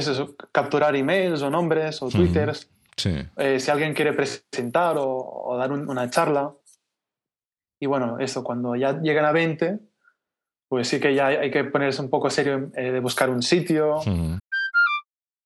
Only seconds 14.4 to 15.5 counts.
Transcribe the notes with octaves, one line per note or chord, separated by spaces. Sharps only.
G6
F6
D6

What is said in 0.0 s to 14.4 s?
es eso, capturar emails o nombres o twitters. Eh, si alguien quiere presentar o, dar una charla. Y bueno, eso, cuando ya llegan a 20, pues sí que ya hay que ponerse un poco serio eh, de buscar un sitio,